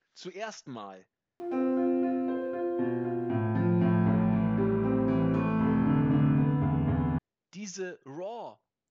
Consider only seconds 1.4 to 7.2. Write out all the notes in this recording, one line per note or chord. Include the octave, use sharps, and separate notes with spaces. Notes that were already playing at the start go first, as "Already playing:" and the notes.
Already playing: F4
C4
F4
F4
C5
F4
B2
F4
A2
F3
A2
A1
E3
G3
C4
E3
A3
F1
D3
D3
B3
E2
E2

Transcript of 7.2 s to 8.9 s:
diese Raw